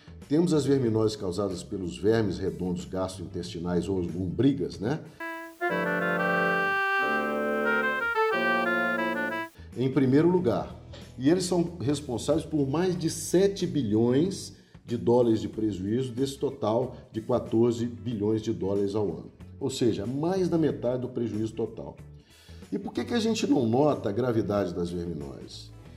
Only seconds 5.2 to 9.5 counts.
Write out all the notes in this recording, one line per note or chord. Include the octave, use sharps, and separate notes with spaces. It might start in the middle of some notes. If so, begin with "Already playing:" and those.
Already playing: E4
F4
G2 D3 F3 A3 E4
D4
F4
G4
D2 D3 A3 C4
A#4
C5
A#4
A4
A2 F3 A#3 G4
F4
E4
D4
E4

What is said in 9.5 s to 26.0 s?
Em primeiro lugar. E eles são responsáveis por mais de 7 bilhões de dólares de prejuízo desse total de 14 bilhões de dólares ao ano. Ou seja, mais da metade do prejuízo total. E por que, que a gente não nota a gravidade das verminoses?